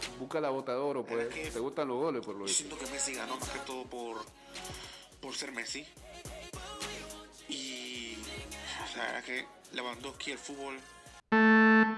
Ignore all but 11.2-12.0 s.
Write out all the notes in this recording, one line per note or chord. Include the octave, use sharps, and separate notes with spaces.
A3